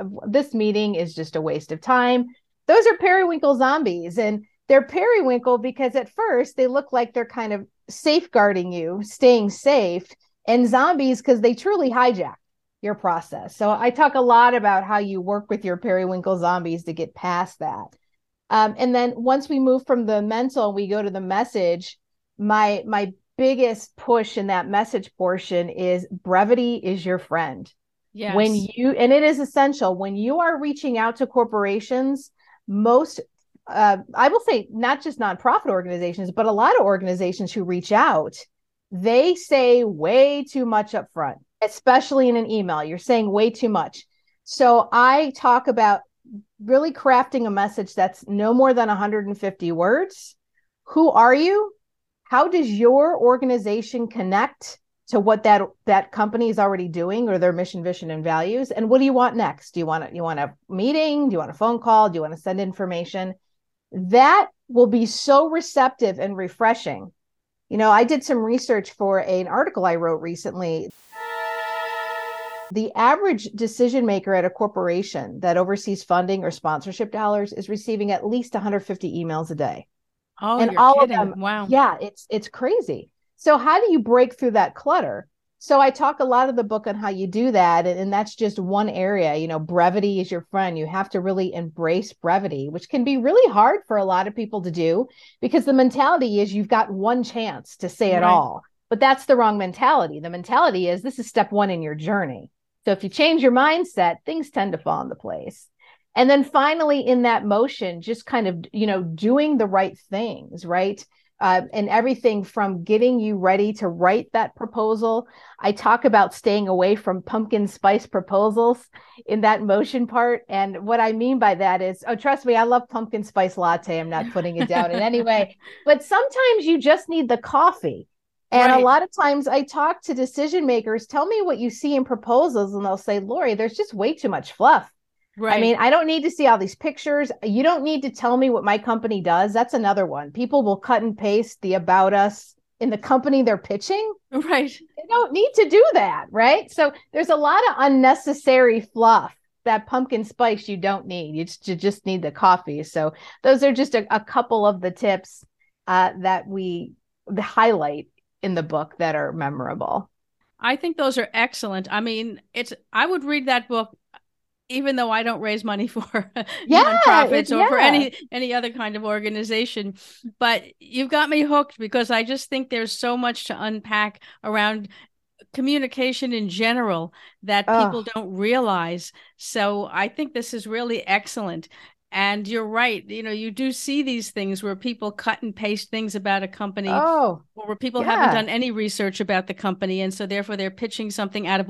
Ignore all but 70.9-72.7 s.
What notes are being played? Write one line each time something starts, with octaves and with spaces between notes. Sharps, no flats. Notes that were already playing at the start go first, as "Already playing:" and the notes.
A#4 E5 A5 B5